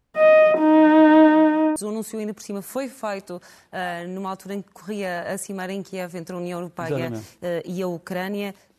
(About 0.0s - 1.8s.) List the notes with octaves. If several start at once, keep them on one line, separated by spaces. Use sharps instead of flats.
D#5
D#4